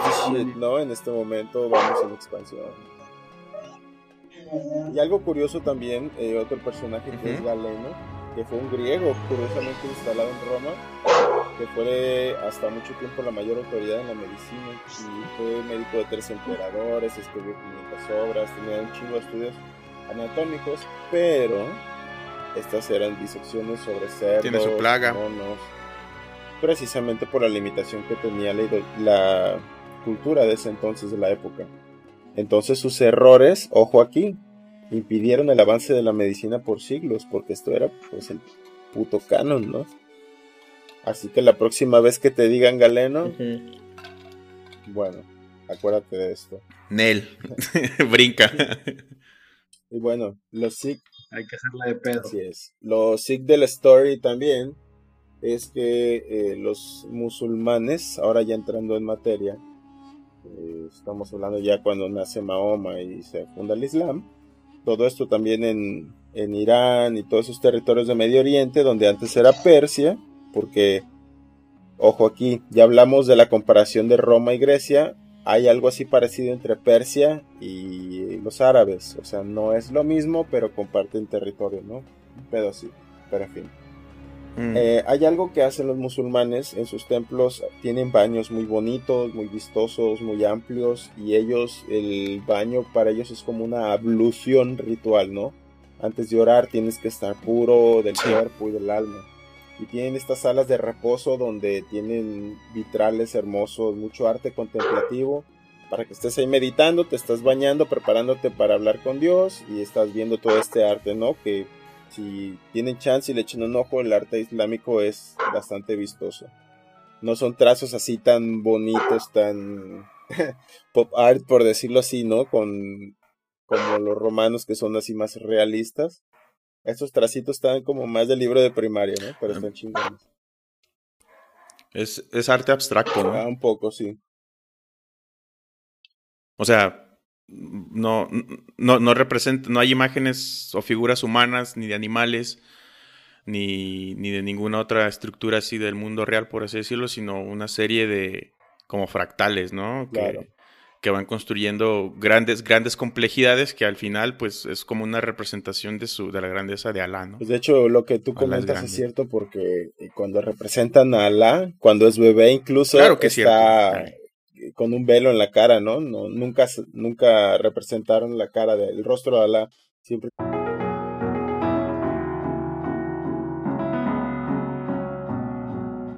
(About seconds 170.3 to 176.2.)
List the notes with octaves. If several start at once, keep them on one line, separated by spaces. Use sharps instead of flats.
E2 B2 F#3 E4
G#4
A#4
E2 B2 F#3 G#4
E2 B2 F#3 A#4
G#4
G#4
E2 B2 F#3 E4
C#4
E4
D#2 C#3 E3 F#4
D#2 C#3 E3
D#2 C#3 E3 F#4
D#2 C#3 E3
C#2 C#3 F#3
E4
B3
C#2 C#3 F#3 B3
C#2 C#3 F#3
C#2 C#3 F#3 C#4
C#2 B2 F#3
C#2 B2 F#3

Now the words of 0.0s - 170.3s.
the shit, ¿no? En este momento vamos en expansión. Y algo curioso también, eh, otro personaje que es Galeno, que fue un griego curiosamente instalado en Roma, que fue hasta mucho tiempo la mayor autoridad en la medicina y fue médico de tres emperadores, escribió 500 obras, tenía un chingo de estudios anatómicos, pero estas eran disecciones sobre cerdos, Tiene su plaga. monos, precisamente por la limitación que tenía la, la cultura de ese entonces de la época. Entonces sus errores, ojo aquí, impidieron el avance de la medicina por siglos, porque esto era pues el puto canon, ¿no? Así que la próxima vez que te digan galeno, bueno, acuérdate de esto. Nel, brinca. y bueno, los Sikh. Hay que hacerla de pedo. Así es. Los Sikh de la story también es que eh, los musulmanes, ahora ya entrando en materia, eh, estamos hablando ya cuando nace Mahoma y se funda el Islam, todo esto también en, en Irán y todos esos territorios de Medio Oriente, donde antes era Persia, porque, ojo aquí, ya hablamos de la comparación de Roma y Grecia, hay algo así parecido entre Persia y los árabes, o sea, no es lo mismo, pero comparten territorio, ¿no? Pero sí, pero en fin. Mm. Eh, hay algo que hacen los musulmanes en sus templos, tienen baños muy bonitos, muy vistosos, muy amplios y ellos, el baño para ellos es como una ablución ritual, ¿no? Antes de orar tienes que estar puro del cuerpo y del alma. Y tienen estas salas de reposo donde tienen vitrales hermosos, mucho arte contemplativo, para que estés ahí meditando, te estás bañando, preparándote para hablar con Dios y estás viendo todo este arte, ¿no? Que si tienen chance y le echan un ojo, el arte islámico es bastante vistoso. No son trazos así tan bonitos, tan pop art, por decirlo así, ¿no? Con como los romanos que son así más realistas. Estos tracitos están como más del libro de primaria, ¿no? Pero están chingones. Es, es arte abstracto, ¿no? Ah, un poco, sí. O sea, no, no, no representa, no hay imágenes o figuras humanas, ni de animales, ni, ni de ninguna otra estructura así del mundo real, por así decirlo, sino una serie de como fractales, ¿no? Claro. Que, van construyendo grandes, grandes complejidades que al final, pues, es como una representación de su, de la grandeza de Alá, ¿no? Pues de hecho, lo que tú comentas es, cierto porque cuando representan a Alá, cuando es bebé incluso, claro que está con un velo en la cara, ¿no? no nunca, nunca representaron la cara del rostro de Alá, siempre